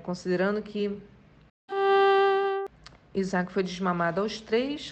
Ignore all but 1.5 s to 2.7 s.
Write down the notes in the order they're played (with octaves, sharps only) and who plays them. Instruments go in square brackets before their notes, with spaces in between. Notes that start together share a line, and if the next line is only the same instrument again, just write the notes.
[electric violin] G4